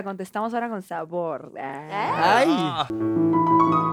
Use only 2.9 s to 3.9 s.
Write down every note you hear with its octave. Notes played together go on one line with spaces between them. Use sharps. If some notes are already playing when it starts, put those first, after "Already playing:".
Already playing: A2
A2
E3
E3 B5
A2 B5
C#6
E3 D#6